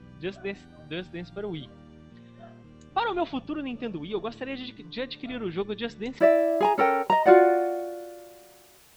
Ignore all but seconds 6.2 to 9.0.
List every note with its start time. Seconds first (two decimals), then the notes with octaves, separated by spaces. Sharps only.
6.21 E4 D5 E5
6.60 G#4 G#5 A#5
6.78 C#4 A4 A#4 G5
7.10 D#5 A#5
7.26 F4 F#4 D5 F#5